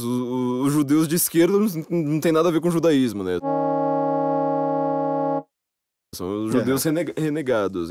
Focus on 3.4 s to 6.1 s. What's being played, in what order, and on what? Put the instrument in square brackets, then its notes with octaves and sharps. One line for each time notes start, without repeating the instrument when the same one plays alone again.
[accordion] D#3 C#4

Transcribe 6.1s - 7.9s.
São os judeus é. renegados.